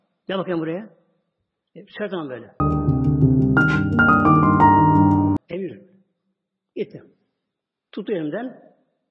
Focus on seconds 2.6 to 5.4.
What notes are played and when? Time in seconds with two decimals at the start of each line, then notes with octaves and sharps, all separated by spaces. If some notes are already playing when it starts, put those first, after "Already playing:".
Already playing: D2 G3 D#6
2.70 D2
2.87 C3
3.05 D2
3.22 C3
3.39 G3
3.56 D#3 F6
3.74 G2
3.91 A#3
3.99 F6
4.08 G2 D#6
4.25 D#3 D6
4.43 G2 C6
4.60 G2 A#5
4.77 D#3
4.95 G2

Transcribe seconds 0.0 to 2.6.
Gel bakayım buraya. E, Sertan böyle.